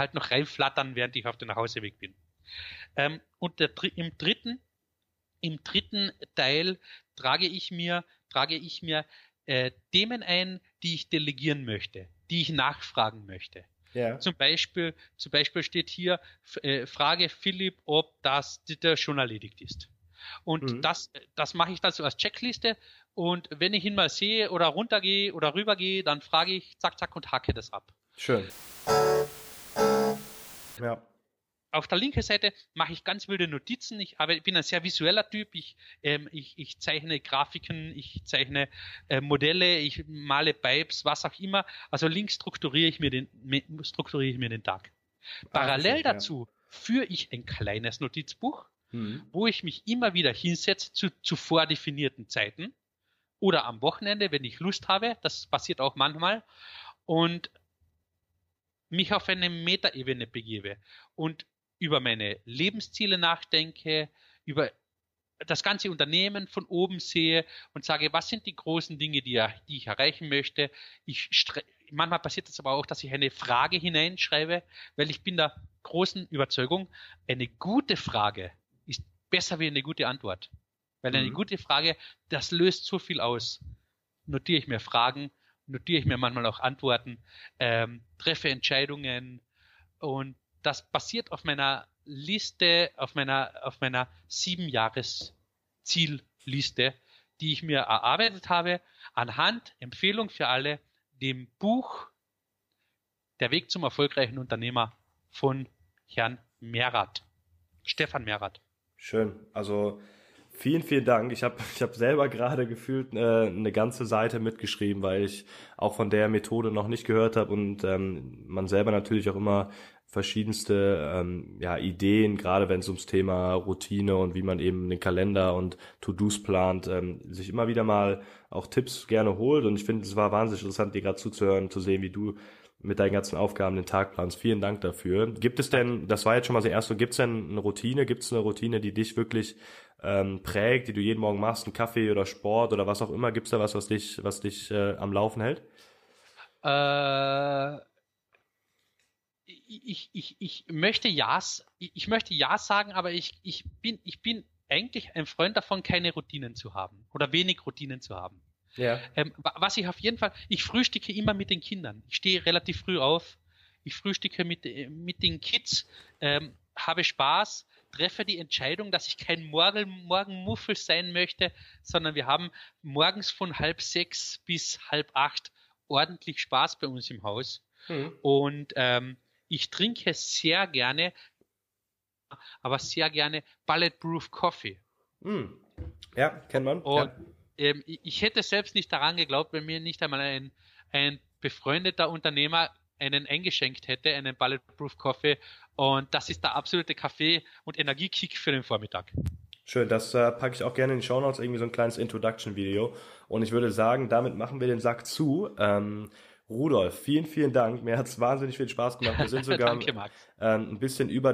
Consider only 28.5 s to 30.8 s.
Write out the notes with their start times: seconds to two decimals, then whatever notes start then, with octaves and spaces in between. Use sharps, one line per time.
28.87 D2 D3 F#3 C#4 E4
29.76 C#2 C#3 E3 A3